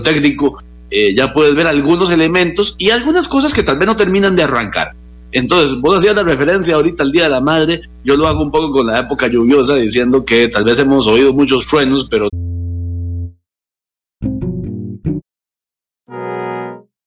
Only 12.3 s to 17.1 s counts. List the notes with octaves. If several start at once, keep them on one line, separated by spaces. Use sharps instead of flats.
F2
B1 G#2 C4
G1 B2 F3 F#3
G2 A#2
F#1 D#3 F#3 D4
B2 F#3 G#3 B3 G#4 A#4